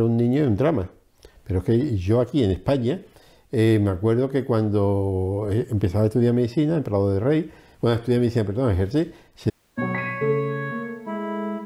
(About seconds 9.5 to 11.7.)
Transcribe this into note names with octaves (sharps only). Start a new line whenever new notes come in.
B2 F#3 C#5
B6 D#7
C#3 A3
A#3
G#3 E4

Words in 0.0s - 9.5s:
un niño y un drama. Pero es que yo aquí en España, eh, me acuerdo que cuando eh, empezaba a estudiar medicina en Prado de Rey, bueno, estudiar medicina, perdón, ejercer, se